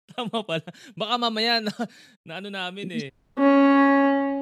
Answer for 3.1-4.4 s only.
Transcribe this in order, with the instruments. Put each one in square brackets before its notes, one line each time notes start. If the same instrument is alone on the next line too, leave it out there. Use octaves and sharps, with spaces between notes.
[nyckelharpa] C#4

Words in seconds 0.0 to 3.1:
Tama pala. Baka mamaya na, na ano namin Hindi eh.